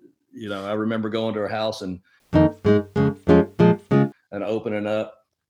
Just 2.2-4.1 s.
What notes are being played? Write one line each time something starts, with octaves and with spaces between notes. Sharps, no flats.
F2 D#3 A#3 D#4
G#2 G#3 D#4
F2 C#3 G#3
F2 F3 G#3 C#4 F4
A#2 F3 G#3
C#3 G#3 F4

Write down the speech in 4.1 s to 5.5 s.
and opening up